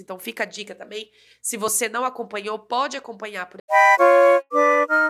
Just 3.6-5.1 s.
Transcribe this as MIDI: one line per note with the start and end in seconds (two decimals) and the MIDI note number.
3.70 3.94 75
3.70 3.94 79
3.70 3.94 83
3.98 4.35 65
3.98 4.35 73
3.98 4.35 85
4.52 4.82 62
4.52 4.82 71
4.52 4.82 86
4.88 5.06 63
4.88 5.06 89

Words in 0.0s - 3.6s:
então fica a dica também. Se você não acompanhou, pode acompanhar por